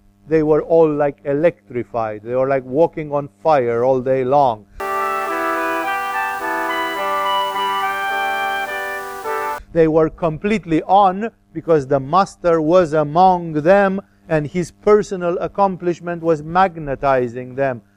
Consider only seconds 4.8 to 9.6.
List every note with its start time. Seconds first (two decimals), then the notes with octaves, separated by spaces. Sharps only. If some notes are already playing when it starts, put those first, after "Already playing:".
Already playing: A3 D4 G4
4.98 E5
5.26 B3 E4 G4
5.55 B4
5.83 B3 G4 G5
6.12 A5
6.40 B3 E4 G4 A5
6.69 B5
6.96 G3 D4 G4
7.24 B5
7.53 G3 D4 G4 B5
7.81 G5
8.09 A3 D4 G4
8.66 B3 G4 D5
9.23 B3 D4 G4 A4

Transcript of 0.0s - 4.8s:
they were all like electrified. They were like walking on fire all day long.